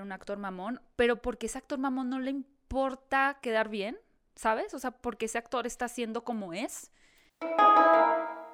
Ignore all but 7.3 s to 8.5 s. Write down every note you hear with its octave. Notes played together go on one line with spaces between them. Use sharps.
E4
G#4
E4
A#3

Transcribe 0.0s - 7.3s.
un actor mamón, pero porque ese actor mamón no le importa quedar bien, ¿sabes? O sea, porque ese actor está siendo como es